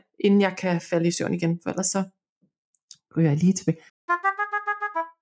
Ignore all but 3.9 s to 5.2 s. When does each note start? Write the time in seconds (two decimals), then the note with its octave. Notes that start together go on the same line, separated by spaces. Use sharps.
4.09 F4
4.24 G4
4.38 G#4
4.52 G#4
4.67 G#4
4.81 G#4
4.95 E4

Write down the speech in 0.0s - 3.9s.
inden jeg kan falde i søvn igen, for ellers så ryger jeg lige tilbage.